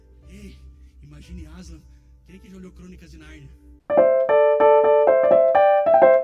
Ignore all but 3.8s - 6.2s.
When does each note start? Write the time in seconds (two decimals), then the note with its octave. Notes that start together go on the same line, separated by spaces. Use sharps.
3.90 D5
3.97 C5 E5
4.29 A4 D5
4.60 A4 D5
4.83 A4 D5
5.07 C5 E5
5.23 D5
5.31 C5 E5
5.55 D5 G5
5.86 E5
5.94 G5
6.02 C5 E5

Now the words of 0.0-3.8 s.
Ei, imagine Aslan. Quem é que já olhou Crônicas de Nárnia?